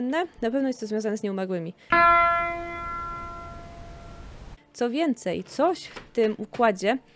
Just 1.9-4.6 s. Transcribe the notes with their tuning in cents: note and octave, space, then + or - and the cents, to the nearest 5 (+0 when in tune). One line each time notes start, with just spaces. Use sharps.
F4 -40